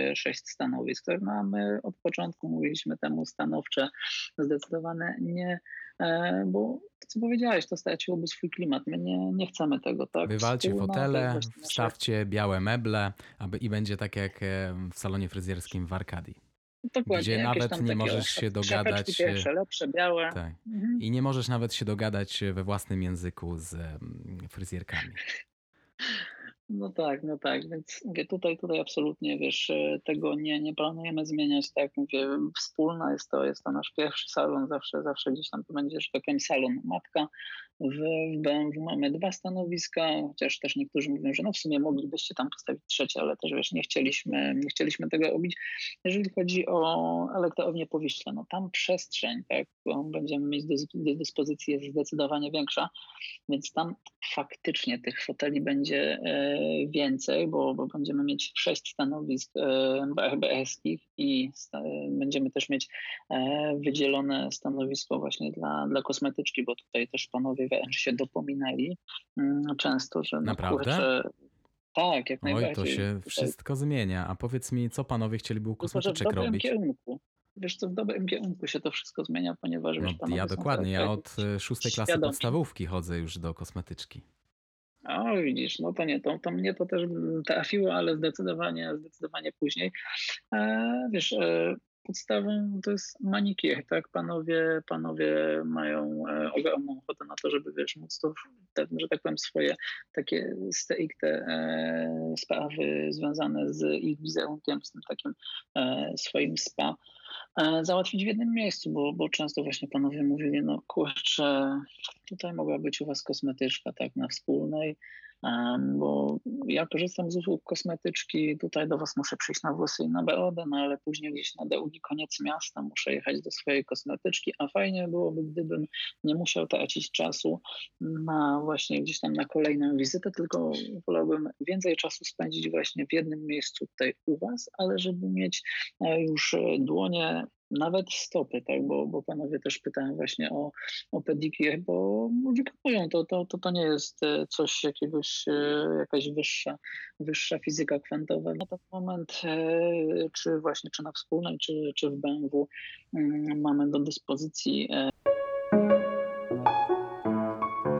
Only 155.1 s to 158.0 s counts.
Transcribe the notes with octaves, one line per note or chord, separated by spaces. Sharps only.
C#5
G#3
C#5
B2
G#5
F#4
A2
C#6
D2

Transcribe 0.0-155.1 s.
sześć stanowisk, które mamy od początku, mówiliśmy temu stanowcze, zdecydowane nie, bo co powiedziałeś, to straciłoby swój klimat. My nie, nie chcemy tego, tak? Wywalcie fotele, wstawcie białe meble aby, i będzie tak jak e, w salonie fryzjerskim w Arkadii. Dokładnie, gdzie nawet nie możesz się dogadać. Pierwsze, lepsze, białe. Tak. Mhm. I nie możesz nawet się dogadać we własnym języku z fryzjerkami. No tak, no tak, więc tutaj, tutaj absolutnie, wiesz, e, tego nie, nie planujemy zmieniać, tak mówię, wspólna jest to, jest to nasz pierwszy salon, zawsze, zawsze gdzieś tam to będzie, że tak salon matka, w, BMW mamy dwa stanowiska, chociaż też niektórzy mówią, że no w sumie moglibyście tam postawić trzecie, ale też wiesz, nie chcieliśmy, nie chcieliśmy tego robić. Jeżeli chodzi o elektrownię Powiśle, no tam przestrzeń, tak, będziemy mieć do, do dyspozycji jest zdecydowanie większa, więc tam faktycznie tych foteli będzie e, więcej, bo, bo będziemy mieć sześć stanowisk e, BRBS-kich i będziemy też mieć e, wydzielone stanowisko właśnie dla, dla kosmetyczki, bo tutaj też panowie wręcz się dopominali mm, często, że... Naprawdę? Kurczę, tak, jak Oj, najbardziej. to się wszystko zmienia. A powiedz mi, co panowie chcieliby u kosmetyczek robić? Kierunku. Wiesz co, w dobrym kierunku się to wszystko zmienia, ponieważ... No, wiesz, ja dokładnie, ja od e, szóstej klasy świadomi. podstawówki chodzę już do kosmetyczki. O, widzisz, no to nie, to, to mnie to też trafiło, ale zdecydowanie, zdecydowanie później. E, wiesz, e, podstawą to jest manikier, tak? Panowie, panowie mają e, ogromną ochotę na to, żeby wiesz, móc to, że tak powiem, swoje takie stricte e, sprawy związane z ich wizerunkiem, z tym takim e, swoim spa e, załatwić w jednym miejscu, bo, bo często właśnie panowie mówili, no kurczę, tutaj mogła być u was kosmetyczka, tak, na wspólnej, bo ja korzystam z usług kosmetyczki, tutaj do Was muszę przyjść na włosy i na brodę, no ale później gdzieś na drugi koniec miasta muszę jechać do swojej kosmetyczki, a fajnie byłoby, gdybym nie musiał tracić czasu na właśnie gdzieś tam na kolejną wizytę, tylko wolałbym więcej czasu spędzić właśnie w jednym miejscu tutaj u Was, ale żeby mieć e, już dłonie nawet stopy, tak, bo, bo panowie też pytają właśnie o, o pedicure, bo wykonują to, to, to, to nie jest e, coś jakiegoś, e, jakaś wyższa, wyższa fizyka kwantowa. Na ten moment, e, czy właśnie, czy na wspólnej, czy, czy w BMW mm, mamy do dyspozycji